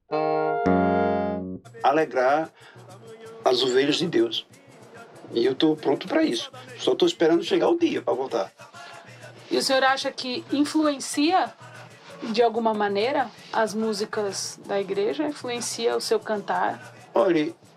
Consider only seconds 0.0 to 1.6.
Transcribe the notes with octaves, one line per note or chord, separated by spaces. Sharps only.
D#3 G#4 A#4 F5
F#2 G#3